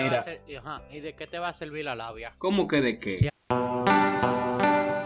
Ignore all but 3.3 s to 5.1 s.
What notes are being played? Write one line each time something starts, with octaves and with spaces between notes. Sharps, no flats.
B2
G3 D4
B2
G3 D4